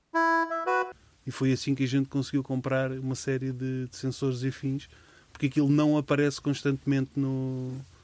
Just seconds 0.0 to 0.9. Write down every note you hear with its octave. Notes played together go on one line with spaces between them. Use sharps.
E4
E5
F#4 B4